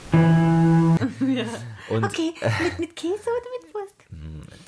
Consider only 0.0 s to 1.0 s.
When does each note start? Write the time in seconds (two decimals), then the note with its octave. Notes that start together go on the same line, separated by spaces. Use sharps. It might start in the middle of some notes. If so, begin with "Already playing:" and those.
0.14 E3